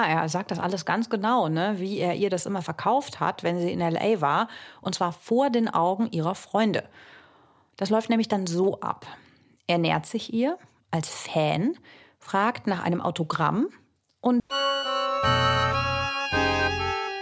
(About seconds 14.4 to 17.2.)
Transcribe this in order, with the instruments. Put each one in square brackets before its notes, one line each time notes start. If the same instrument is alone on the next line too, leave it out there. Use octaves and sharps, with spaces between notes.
[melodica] C#4 [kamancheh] C#5 [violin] F#6
[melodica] C4 [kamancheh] C#5 E6
[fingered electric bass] F1 B2 [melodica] A4 D#5 G5 [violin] F#6
[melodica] C#4 [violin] G#5 F7
[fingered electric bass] F1 C#4 [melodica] D#4 C5 G5 [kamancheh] G4 G#4
[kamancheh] G4 [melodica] A4